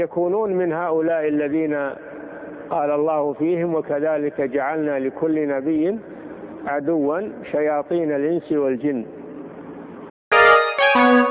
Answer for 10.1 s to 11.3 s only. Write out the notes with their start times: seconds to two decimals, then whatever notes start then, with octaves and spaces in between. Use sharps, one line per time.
10.32 G#4 A#4 D5 D#5 F5 A#5
10.54 D#6
10.78 C#5 G5 G#5
10.95 B3 C#5